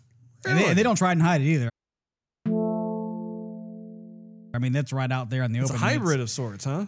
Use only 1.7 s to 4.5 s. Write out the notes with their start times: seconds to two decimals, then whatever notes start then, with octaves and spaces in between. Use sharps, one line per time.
2.46 F3 A3